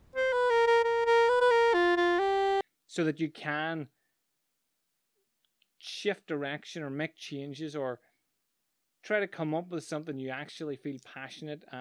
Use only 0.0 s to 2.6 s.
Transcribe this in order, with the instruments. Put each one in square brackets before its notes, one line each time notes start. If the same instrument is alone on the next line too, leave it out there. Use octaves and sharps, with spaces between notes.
[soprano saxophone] C5
B4
A#4
A#4
A#4
A#4
B4
B4
A#4
F4
F4
G4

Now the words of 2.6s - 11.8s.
so that you can shift direction or make changes or try to come up with something you actually feel passionate